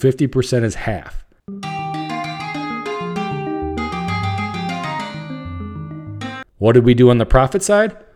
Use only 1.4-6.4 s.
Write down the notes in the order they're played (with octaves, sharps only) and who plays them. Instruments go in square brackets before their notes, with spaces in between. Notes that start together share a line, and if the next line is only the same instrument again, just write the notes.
[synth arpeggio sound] G3
[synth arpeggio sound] D#3 [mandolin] G4
[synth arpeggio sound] D#3
[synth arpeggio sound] D#4 [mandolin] G4
[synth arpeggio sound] A#3 [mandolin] F4
[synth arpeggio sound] D#3 [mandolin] G4
[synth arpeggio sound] D#3 [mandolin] G#4
[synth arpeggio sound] D4 [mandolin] G#4
[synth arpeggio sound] A#3
[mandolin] F4 [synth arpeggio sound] G#4
[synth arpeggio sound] F3
[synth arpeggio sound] G#3 [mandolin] G4
[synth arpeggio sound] D3
D#4
D#2
[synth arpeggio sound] A#3 [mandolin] G#4
[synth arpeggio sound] F3 [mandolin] G4
[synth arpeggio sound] G2 [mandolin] G#4
[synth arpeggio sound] G2 [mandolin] G4
[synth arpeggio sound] G#3 [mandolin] G#4
[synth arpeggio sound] F3 [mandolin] G4
[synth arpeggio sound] C4 [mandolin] F4
[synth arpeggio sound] D3 [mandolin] D#4
[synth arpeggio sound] G#3 [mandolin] D4
[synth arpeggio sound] D#3
C4
F2
G#3
D#3
D#4
G#2
[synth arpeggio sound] A#3 [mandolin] C4